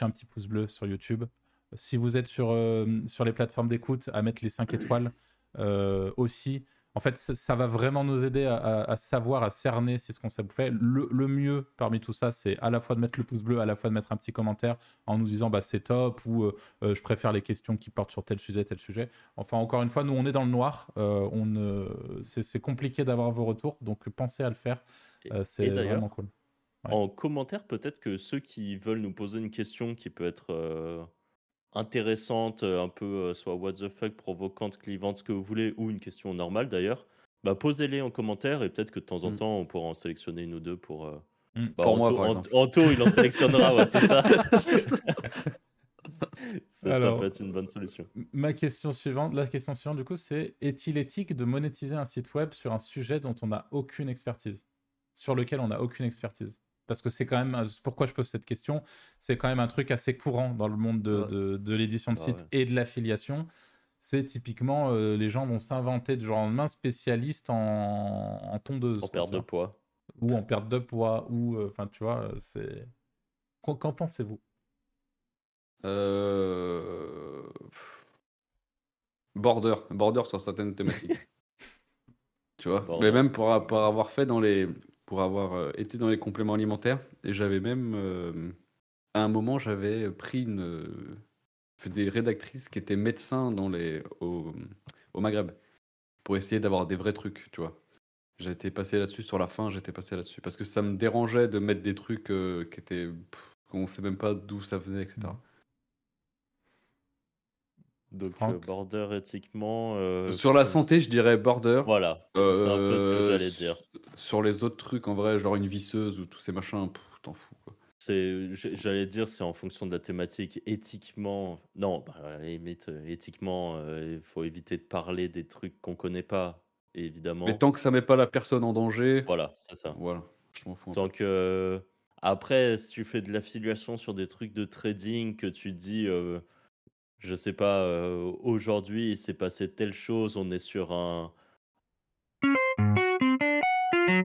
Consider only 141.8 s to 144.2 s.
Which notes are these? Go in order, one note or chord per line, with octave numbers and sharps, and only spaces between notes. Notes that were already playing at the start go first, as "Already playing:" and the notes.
C#4
C5
G#2
F#4
C4
D4
F#5
F4
F#3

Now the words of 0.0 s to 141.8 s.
un petit pouce bleu sur YouTube. Si vous êtes sur, sur les plateformes d'écoute, à mettre les 5 étoiles aussi. En fait, ça, va vraiment nous aider à, savoir, à cerner si ce qu'on fait. Le, mieux parmi tout ça, c'est à la fois de mettre le pouce bleu, à la fois de mettre un petit commentaire en nous disant bah, c'est top ou euh, euh, je préfère les questions qui portent sur tel sujet, tel sujet. Enfin, encore une fois, nous, on est dans le noir. Euh, on, c'est, compliqué d'avoir vos retours, donc pensez à le faire. c'est vraiment cool. En commentaire, peut-être que ceux qui veulent nous poser une question qui peut être intéressante, euh, un peu euh, soit what the fuck, provocante, clivante, ce que vous voulez, ou une question normale d'ailleurs, bah, posez-les en commentaire et peut-être que de temps en mm. temps on pourra en sélectionner une ou deux pour. Euh, mm. bah, pour moi, par exemple. Anto, il en sélectionnera, ouais, c'est ça. ça, ça peut être une bonne solution. Ma question suivante, la question suivante du coup, c'est est-il éthique de monétiser un site web sur un sujet dont on n'a aucune expertise? Sur lequel on n'a aucune expertise? Parce que c'est quand même pourquoi je pose cette question c'est quand même un truc assez courant dans le monde de, l'édition de site et de l'affiliation. C'est typiquement euh, les gens vont s'inventer de genre main spécialiste en, en tondeuse en perte de poids. Ou en perte de poids ou euh, enfin tu vois c'est qu'en pensez-vous? Euh... border border sur certaines thématiques. Tu vois? Mais même pour, pour, avoir fait dans les pour avoir euh, été dans les compléments alimentaires et j'avais même à un moment j'avais pris une des rédactrices qui étaient médecins dans les, au, Maghreb pour essayer d'avoir des vrais trucs, tu vois. Été passé là-dessus sur la fin, j'étais passé là-dessus parce que ça me dérangeait de mettre des trucs euh, qui étaient sait même pas d'où ça venait, etc. Donc euh, border éthiquement. Euh, sur la santé, je dirais border. Voilà, c'est un peu ce que j'allais dire. Sur les autres trucs, en vrai, genre une visseuse ou tous ces machins, t'en fous. Quoi. C'est, j'allais dire, c'est en fonction de la thématique. Éthiquement, non, bah, à la limite, euh, éthiquement, euh, il faut éviter de parler des trucs qu'on connaît pas, évidemment. Mais tant que ça met pas la personne en danger, Voilà, c'est ça. voilà, je m'en fous. Tant que. Après, si tu fais de l'affiliation sur des trucs de trading, que tu dis, euh, je sais pas, aujourd'hui il s'est passé telle chose, on est sur un,